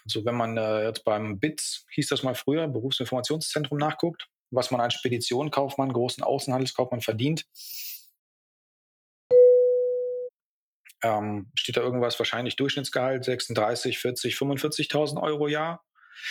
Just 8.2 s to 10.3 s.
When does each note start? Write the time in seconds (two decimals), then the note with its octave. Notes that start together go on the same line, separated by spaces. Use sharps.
9.31 B4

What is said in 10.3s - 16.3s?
ähm, steht da irgendwas wahrscheinlich Durchschnittsgehalt 36, 40, 45.000 Euro Jahr.